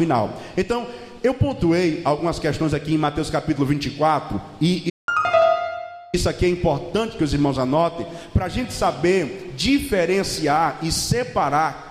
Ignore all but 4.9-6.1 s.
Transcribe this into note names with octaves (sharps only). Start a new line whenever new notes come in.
F6
D#6
F5
E5
F5